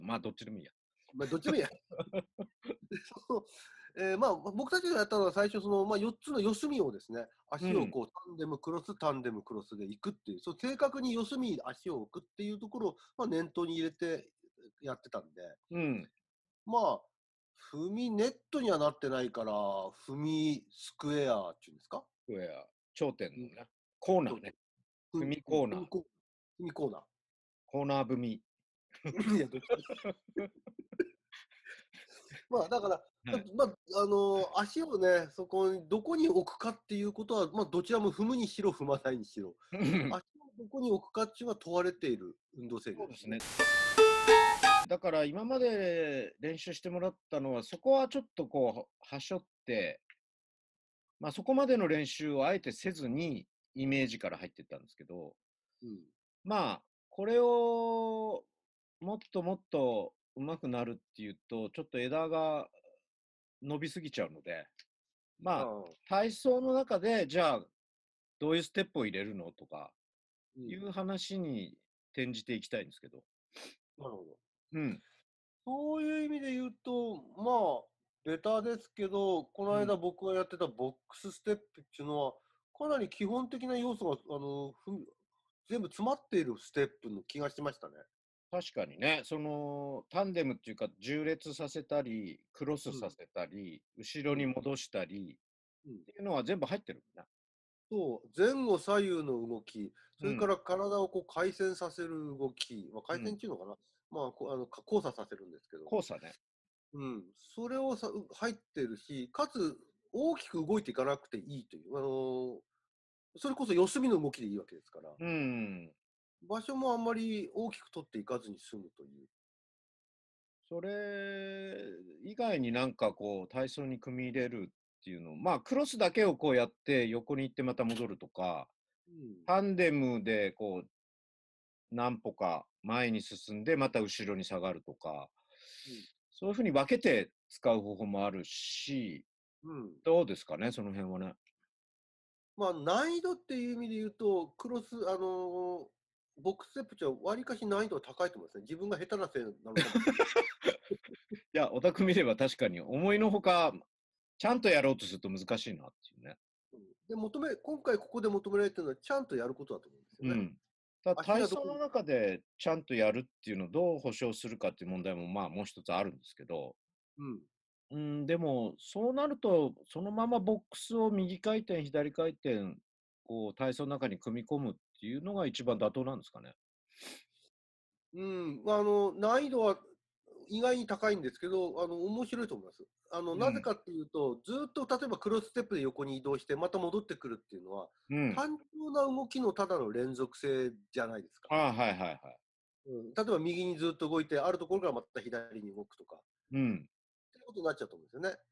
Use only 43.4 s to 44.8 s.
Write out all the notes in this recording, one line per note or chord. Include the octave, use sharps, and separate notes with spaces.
D5
A4
A4 G#5 A#5
G5 G#5 D#6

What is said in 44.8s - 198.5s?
だから今まで練習してもらったのは、そこはちょっとこう、はしょって、まあそこまでの練習をあえてせずに、イメージから入っていったんですけど、うんまあ、これをもっともっと上手くなるっていうと、ちょっと枝が伸びすぎちゃうので、まあ、あ体操の中で、じゃあ、どういうステップを入れるのとかうんいう話に転じていきたいんですけど。なるほど。うん。そういう意味で言うと、まあ、ベタですけど、この間僕がやってたボックスステップっていうのは、かなり基本的な要素があの全部詰まっているステップの気がしましたね。確かにね、そのタンデムっていうか、縦列させたり、クロスさせたり、後ろに戻したり、うん。っていうのは全部入ってるんだ。そう前後左右の動き、それから体をこう回旋させる動き、まあ、回転っていうのかな、まあ、こうあのか交差させるんですけど、交差ね。うん、それをさう入ってるし、かつ大きく動いていかなくていいという、あのーそれこそ四隅の動きでいいわけですから、うん。場所もあんまり大きく取っていかずに済むという。それ以外になんかこう、体操に組み入れるっていうの、まあ、クロスだけをこうやって横に行ってまた戻るとか、うんタンデムでこう、何歩か前に進んで、また後ろに下がるとか、そういうふうに分けて使う方法もあるし、うんどうですかね、その辺はね。まあ、難易度っていう意味で言うと、クロス、あのーボックスステップってわりかし難易度は高いと思うんですね。自分が下手なせいなのかもい。いや、オタク見れば確かに思いのほか、ちゃんとやろうとすると難しいなっていうね。うんで求め今回ここで求められてるのは、ちゃんとやることだと思うんですよね。うん。ただ体操の中でちゃんとやるっていうのをどう保証するかっていう問題もまあもう一つあるんですけど、うんうん、でもそうなると、そのままボックスを右回転、左回転、こう体操の中に組み込むっていうのが一番妥当なんですかね。うん、あの難易度は意外に高いんですけど、あの面白いと思います。あのうんなぜかっていうと、ずっと例えばクロスステップで横に移動して、また戻ってくるっていうのは、うん。単純な動きのただの連続性じゃないですか。はいはいはい。うん、例えば右にずっと動いて、あるところからまた左に動くとか、うん。ことになっちゃうと思うんですよね。